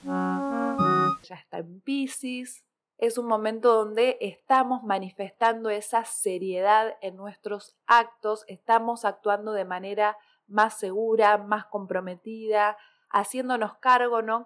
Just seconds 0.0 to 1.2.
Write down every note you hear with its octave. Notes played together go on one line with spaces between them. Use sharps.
F#3 C#4
A#3
D#3 F#3 G3 F#4 D#6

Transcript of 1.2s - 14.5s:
ya está en Pisces. Es un momento donde estamos manifestando esa seriedad en nuestros actos, estamos actuando de manera más segura, más comprometida, haciéndonos cargo, ¿no?